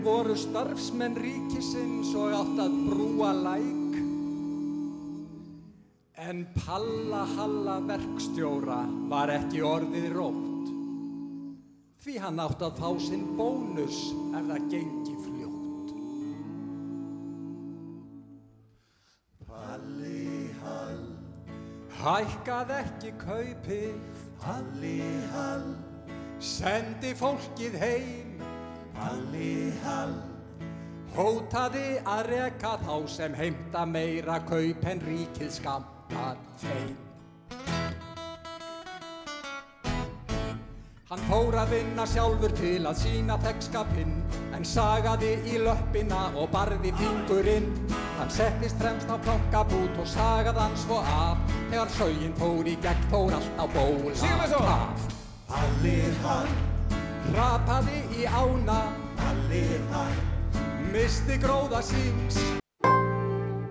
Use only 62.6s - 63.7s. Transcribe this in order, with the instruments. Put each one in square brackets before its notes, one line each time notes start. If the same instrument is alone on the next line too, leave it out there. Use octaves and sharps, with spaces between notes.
[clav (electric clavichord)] A#1 G3 [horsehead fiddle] G4 A4 [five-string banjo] C5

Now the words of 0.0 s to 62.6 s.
voru starfsmenn ríkisins og átt að brúa læk. En Palla Halla verkstjóra var ekki orðið rótt. Því hann átt að fá sinn bónus ef það gengi fljótt. Palli Hall Hækkað ekki kaupið Palli Hall Sendi fólkið heim. Palli Hall Hótaði að reka þá sem heimta meira kaup en ríkið skamtar þeim. Hann fór að vinna sjálfur til að sína þekkskapinn En sagaði í löppina og barði fingurinn Hann settist fremst á plankabút og sagaði hann svo af. Þegar sögin fór í gegn fór allt á ból. Af Palli hann. Rapaði í ána. Palli hann. Misti gróða síns.